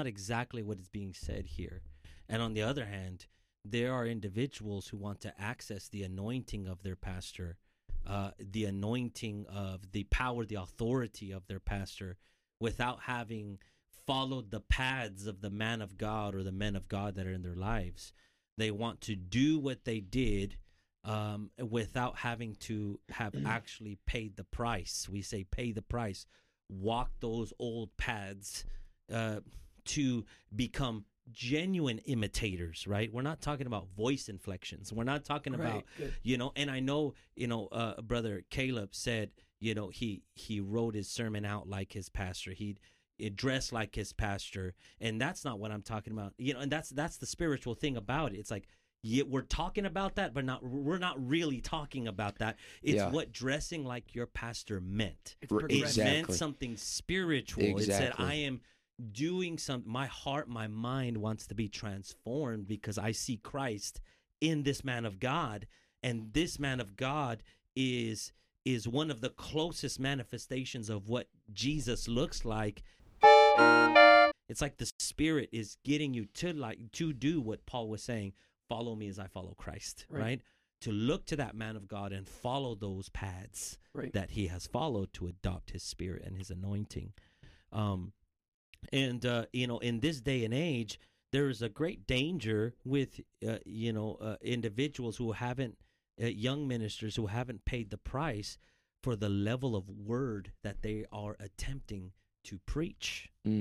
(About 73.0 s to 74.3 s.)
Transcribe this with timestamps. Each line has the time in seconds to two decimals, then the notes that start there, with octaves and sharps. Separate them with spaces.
73.23 A4 D5 G#5
73.58 A#2 D#4 F6
73.95 D5 F5